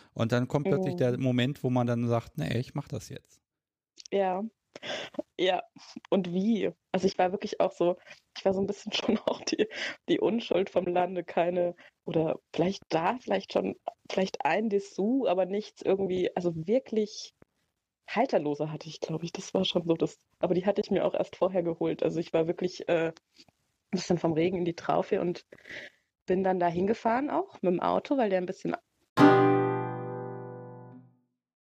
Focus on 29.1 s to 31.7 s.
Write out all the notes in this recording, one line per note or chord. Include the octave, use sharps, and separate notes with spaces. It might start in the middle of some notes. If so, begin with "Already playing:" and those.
B2 F3 G3 B3 D4 G4